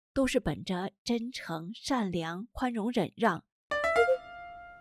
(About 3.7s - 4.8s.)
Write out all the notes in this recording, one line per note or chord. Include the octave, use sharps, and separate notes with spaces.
D5
E5
A#4 F5
C5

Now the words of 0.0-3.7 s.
都是本着真诚、善良、宽容、忍让，